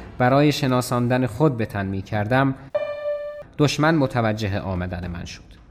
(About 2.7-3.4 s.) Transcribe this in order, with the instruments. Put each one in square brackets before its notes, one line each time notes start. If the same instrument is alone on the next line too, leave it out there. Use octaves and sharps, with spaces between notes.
[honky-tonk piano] D5